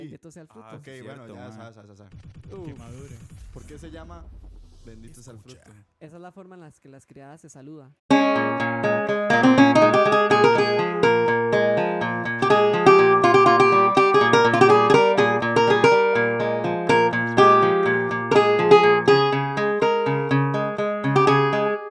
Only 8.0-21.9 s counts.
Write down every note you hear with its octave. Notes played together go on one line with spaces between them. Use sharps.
G#3 C#4
A#2
A#2
G#3
G#3
A#2 A#3
C4
A#2 C#4
D#4
G#3
G4
G#3
G#4
A#2 G#4
A#4
G#3 G#4
F3
A#2 A#4
A#2
G#3
F3
A#2
A#2
G4
G#3 G#4
F3
G4
A#2
A#2 F4
G4
A#2 F4
G4
G3
G3 G4
G#4
A#2
A#4
A#2
F4
G4
G3 G#4
G#4
G3 A#4
A#2 G#4
A#2
A#4
G3 G#4
A#4
G3
A#2
G#3
F3
A#2 A#4
A#2
G#3 G4
F3
A#2
A#2
A#4
G#3 G#4
F3
G#4
A#2
C#3 G#4
C#3
G#3
G#3 A#4
C#3
C#3
G#3
G#3
C#3
G4
C#3 G#4
G#3